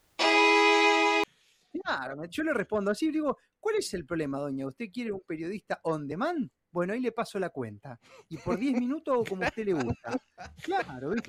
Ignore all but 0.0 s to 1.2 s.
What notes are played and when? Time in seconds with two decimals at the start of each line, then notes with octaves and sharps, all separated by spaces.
0.19 E4 G#4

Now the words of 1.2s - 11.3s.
Claro, yo le respondo así, digo, ¿cuál es el problema, doña? ¿Usted quiere un periodista on demand? Bueno, ahí le paso la cuenta. Y por 10 minutos o como a usted le gusta. Claro, ¿viste?